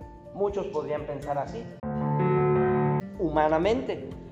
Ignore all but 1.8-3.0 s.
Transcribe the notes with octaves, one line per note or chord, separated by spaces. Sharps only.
D2
D3
F#3
D2
D2
D3